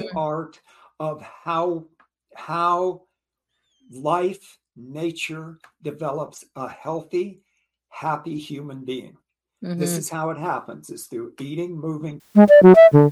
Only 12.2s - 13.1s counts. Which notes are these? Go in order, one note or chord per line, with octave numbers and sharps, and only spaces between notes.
G#3
D5
F#3
E5
D3